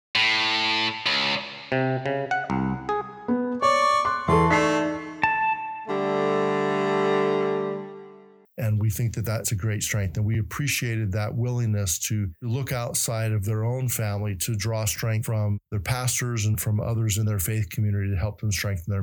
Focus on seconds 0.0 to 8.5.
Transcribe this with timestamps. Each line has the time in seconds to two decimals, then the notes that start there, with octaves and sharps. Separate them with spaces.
0.15 A2
1.06 C#2
1.72 C3
2.06 C#3
2.31 F#5
2.50 C2
2.89 G#4
3.28 B3
3.62 C#5 D5 C#6
4.05 C6 D6 F#6
4.28 E2 A4 E5 A5 C6 C#6
4.51 A3 D#4 D5 E5 B6 C7
5.23 A5
5.87 D3 G3 A3